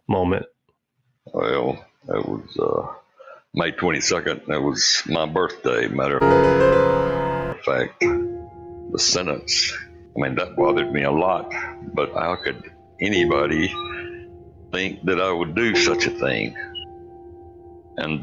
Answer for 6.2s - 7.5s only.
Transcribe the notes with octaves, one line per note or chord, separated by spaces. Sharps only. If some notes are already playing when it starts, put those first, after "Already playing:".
Already playing: F#2 C#3 F3 G#4 A#4
B4
B4
C5
B4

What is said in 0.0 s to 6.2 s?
moment? Well, it was uh, May 22nd. That was my birthday, matter